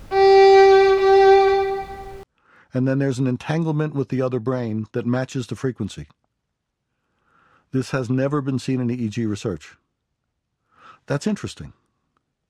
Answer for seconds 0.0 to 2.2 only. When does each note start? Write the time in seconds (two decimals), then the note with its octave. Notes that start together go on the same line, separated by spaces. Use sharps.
0.13 G4
0.99 G4